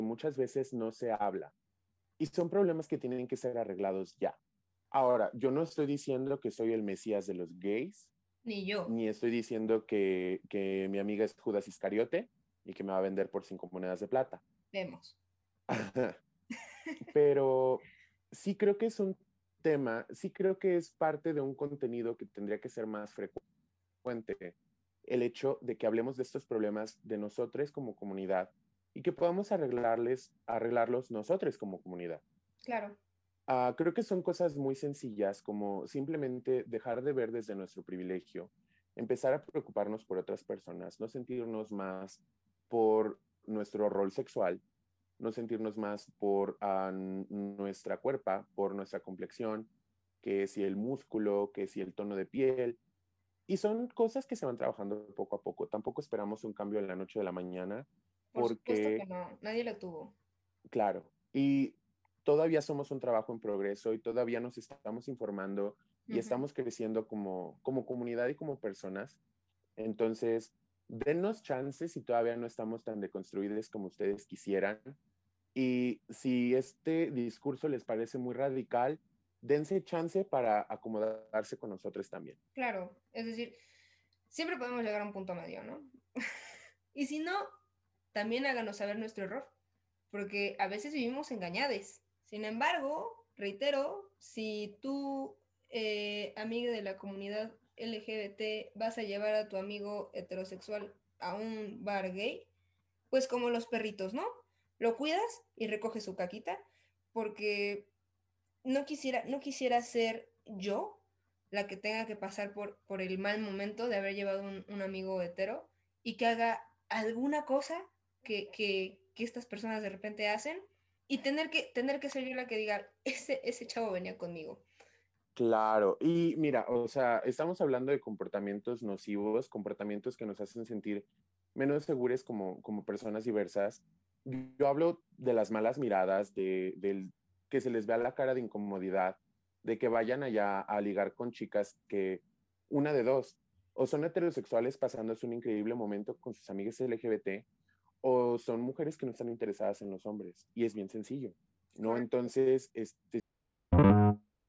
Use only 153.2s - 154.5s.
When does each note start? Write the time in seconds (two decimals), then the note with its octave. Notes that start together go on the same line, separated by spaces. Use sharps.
153.73 F2
153.78 D3
153.84 G2
153.90 G#2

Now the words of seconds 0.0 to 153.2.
muchas veces no se habla. Y son problemas que tienen que ser arreglados ya. Ahora, yo no estoy diciendo que soy el Mesías de los gays. Ni yo. Ni estoy diciendo que, que mi amiga es Judas Iscariote y que me va a vender por cinco monedas de plata. Vemos. Pero sí creo que es un tema, sí creo que es parte de un contenido que tendría que ser más frecuente el hecho de que hablemos de estos problemas de nosotros como comunidad y que podamos arreglarles, arreglarlos nosotros como comunidad. Claro. Ah, creo que son cosas muy sencillas como simplemente dejar de ver desde nuestro privilegio, empezar a preocuparnos por otras personas, no sentirnos más por nuestro rol sexual, no sentirnos más por ah, nuestra cuerpa, por nuestra complexión, que si el músculo, que si el tono de piel, y son cosas que se van trabajando poco a poco. Tampoco esperamos un cambio en la noche de la mañana. Por porque, que no, nadie lo tuvo. Claro. Y todavía somos un trabajo en progreso y todavía nos estamos informando y estamos creciendo como, como comunidad y como personas. Entonces, denos chances si todavía no estamos tan deconstruidos como ustedes quisieran. Y si este discurso les parece muy radical, dense chance para acomodarse con nosotros también. Claro, es decir, siempre podemos llegar a un punto medio, ¿no? y si no, también háganos saber nuestro error. porque a veces vivimos engañados. Sin embargo, reitero, si tú, eh, amigo de la comunidad LGBT, vas a llevar a tu amigo heterosexual a un bar gay, pues como los perritos, ¿no? Lo cuidas y recoges su caquita, porque no quisiera, no quisiera ser yo la que tenga que pasar por, por el mal momento de haber llevado un, un amigo hetero y que haga alguna cosa que, que, que, estas personas de repente hacen y tener que, tener que ser yo la que diga, ese, ese chavo venía conmigo. Claro, y mira, o sea, estamos hablando de comportamientos nocivos, comportamientos que nos hacen sentir menos seguros como, como personas diversas. Yo hablo de las malas miradas, de, del que se les vea la cara de incomodidad, de que vayan allá a ligar con chicas que, una de dos, o son heterosexuales pasándose un increíble momento con sus amigas LGBT, o son mujeres que no están interesadas en los hombres. Y es bien sencillo, ¿no? Entonces, este,